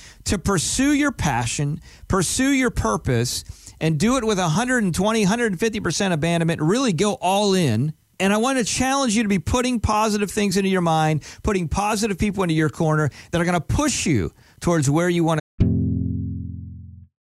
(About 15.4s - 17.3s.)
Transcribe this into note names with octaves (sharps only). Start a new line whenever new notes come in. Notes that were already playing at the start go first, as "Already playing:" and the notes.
F2 A2 C3